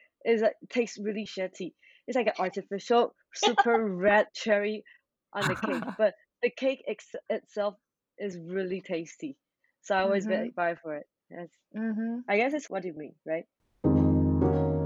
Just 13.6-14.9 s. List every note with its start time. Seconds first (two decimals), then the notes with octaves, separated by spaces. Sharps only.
13.84 F2 D#3 G#3 C4
14.41 D#3 A#3 C#4 F#4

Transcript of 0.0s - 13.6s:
is like tastes really shitty. It's like an artificial super red cherry on the cake, but the cake ex- itself is really tasty. So I always Mhm. buy buy for it. Yes. Mm-hmm. I guess it's what you mean, right?